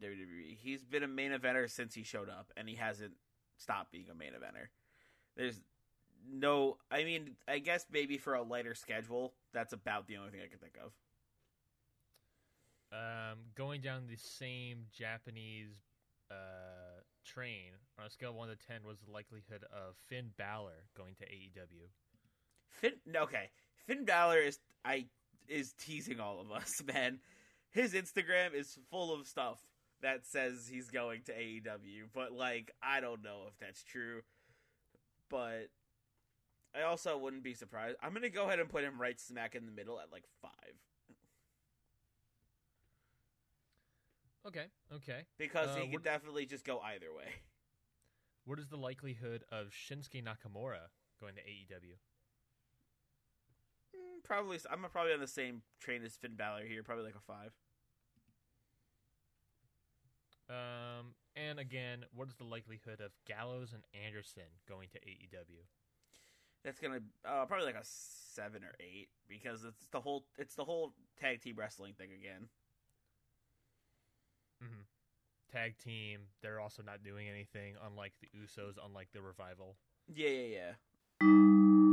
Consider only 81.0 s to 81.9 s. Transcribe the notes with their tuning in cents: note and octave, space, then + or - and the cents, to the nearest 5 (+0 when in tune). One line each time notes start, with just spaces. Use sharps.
G3 +0 D#4 +0 D6 -30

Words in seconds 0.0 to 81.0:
WWE. He's been a main eventer since he showed up and he hasn't stopped being a main eventer. There's no I mean, I guess maybe for a lighter schedule, that's about the only thing I can think of. Um, going down the same Japanese uh, train on a scale of one to ten, was the likelihood of Finn Balor going to AEW? Finn okay. Finn Balor is I is teasing all of us, man. His Instagram is full of stuff that says he's going to AEW, but like I don't know if that's true. But I also wouldn't be surprised. I'm gonna go ahead and put him right smack in the middle at like five. Okay, okay. Because Uh, he could definitely just go either way. What is the likelihood of Shinsuke Nakamura going to AEW? Mm, Probably I'm probably on the same train as Finn Balor here, probably like a five. Um, and again, what is the likelihood of Gallows and Anderson going to AEW? That's gonna uh, probably like a seven or eight because it's the whole it's the whole tag team wrestling thing again. Mm-hmm. Tag team. They're also not doing anything, unlike the Usos, unlike the Revival. Yeah, yeah, yeah.